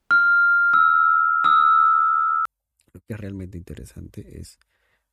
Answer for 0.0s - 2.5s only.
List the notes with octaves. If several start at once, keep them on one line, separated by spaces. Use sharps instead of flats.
F6
E6
D#6 E6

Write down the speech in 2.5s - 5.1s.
Lo que es realmente interesante es